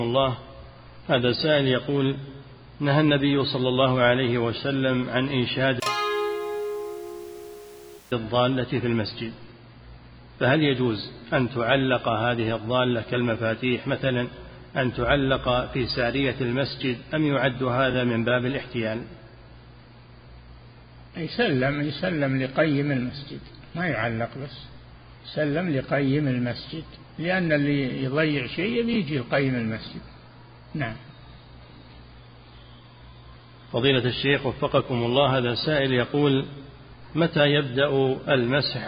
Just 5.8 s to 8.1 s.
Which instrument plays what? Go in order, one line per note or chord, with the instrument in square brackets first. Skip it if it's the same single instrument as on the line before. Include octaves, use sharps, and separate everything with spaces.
[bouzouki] F4 G#4